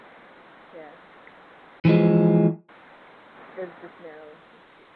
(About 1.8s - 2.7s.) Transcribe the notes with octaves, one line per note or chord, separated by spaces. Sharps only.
E3 F3 G#3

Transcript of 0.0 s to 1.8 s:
Yeah.